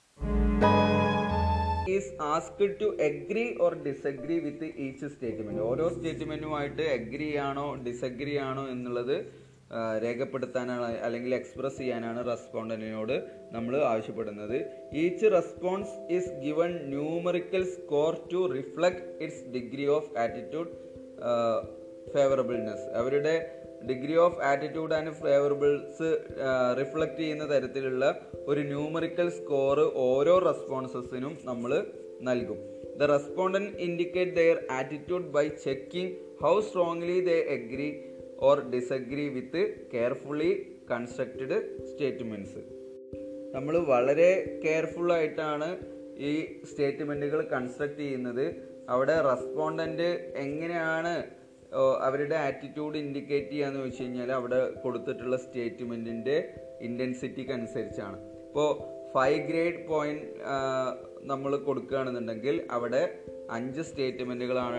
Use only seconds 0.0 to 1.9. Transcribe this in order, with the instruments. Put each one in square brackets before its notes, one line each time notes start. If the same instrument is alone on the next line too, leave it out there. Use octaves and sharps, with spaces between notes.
[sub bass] A1 [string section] D3 F#3 G#3
[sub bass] G2 [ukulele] B4 D#5 B5 [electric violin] G#5
[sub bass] E2 [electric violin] A5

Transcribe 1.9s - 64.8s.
is asked to agree or disagree with each statement ഓരോ സ്റ്റേറ്റ്മെന്റുമായിട്ട് എഗ്രി ആണോ ഡിസഗ്രി ആണോ എന്നുള്ളത് രേഖപ്പെടുത്താനാണ് അല്ലെങ്കിൽ എക്സ്പ്രസ് ചെയ്യാനാണ് റെസ്പോണ്ടന്റിനോട് നമ്മൾ ആവശ്യപ്പെടുന്നത്. Each response is given numerical score to reflect its degree of attitude favourableness അവരുടെ degree of attitude and favourables reflect ചെയ്യുന്ന തരത്തിലുള്ള ഒരു ന്യൂമറിക്കൽ സ്കോർ ഓരോ റെസ്പോൺസസിനും നമ്മൾ നൽകും. The respondent indicate their attitude by checking how strongly they agree or disagree with carefully constructed statements നമ്മൾ വളരെ കെയർഫുള്ളായിട്ടാണ് ഈ സ്റ്റേറ്റ്മെന്റുകൾ കൺസ്ട്രക്ട് ചെയ്യുന്നത്. അവിടെ റെസ്പോണ്ടന്റ് എങ്ങനെയാണ് അവരുടെ ആറ്റിറ്റ്യൂഡ് ഇൻഡിക്കേറ്റ് ചെയ്യാന്ന് വെച്ച് കഴിഞ്ഞാൽ അവിടെ കൊടുത്തിട്ടുള്ള സ്റ്റേറ്റ്മെന്റിന്റെ ഇന്റൻസിറ്റിക്ക് അനുസരിച്ചാണ്. ഇപ്പോൾ ഫൈവ് ഗ്രേഡ് പോയിന്റ് നമ്മൾ കൊടുക്കുകയാണെന്നുണ്ടെങ്കിൽ അവിടെ അഞ്ച് സ്റ്റേറ്റ്മെന്റുകളാണ്